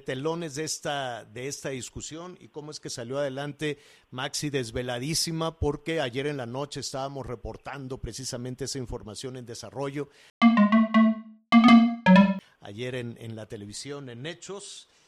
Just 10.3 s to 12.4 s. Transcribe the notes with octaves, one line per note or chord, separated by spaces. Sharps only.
A#3
G#3
A3
A3
A#3
B3
A#3
F#3
G3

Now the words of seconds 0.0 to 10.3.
telones de esta, de esta discusión y cómo es que salió adelante Maxi desveladísima porque ayer en la noche estábamos reportando precisamente esa información en desarrollo,